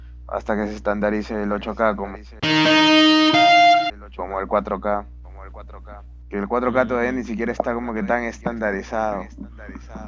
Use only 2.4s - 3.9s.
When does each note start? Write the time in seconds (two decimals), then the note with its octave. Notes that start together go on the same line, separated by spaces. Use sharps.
2.44 D#3
2.66 D#4
3.34 F5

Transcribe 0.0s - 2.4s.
hasta que se estandarice el 8K como,